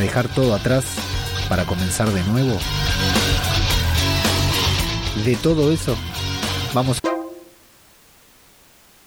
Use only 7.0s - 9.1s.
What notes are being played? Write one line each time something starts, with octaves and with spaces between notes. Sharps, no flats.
E4 F4 C5 D#5 G5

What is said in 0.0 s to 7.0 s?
dejar todo atrás para comenzar de nuevo? De todo eso vamos